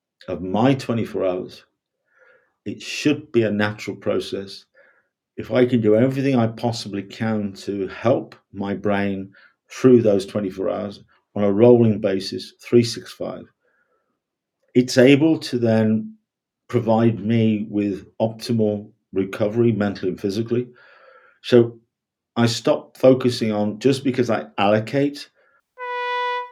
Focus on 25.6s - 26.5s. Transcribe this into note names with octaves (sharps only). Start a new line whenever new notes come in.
B4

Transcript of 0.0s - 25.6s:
of my 24 hours it should be a natural process. If I can do everything I possibly can to help my brain through those 24 hours on a rolling basis, 365, it's able to then provide me with optimal recovery mentally and physically. So I stop focusing on just because I allocate,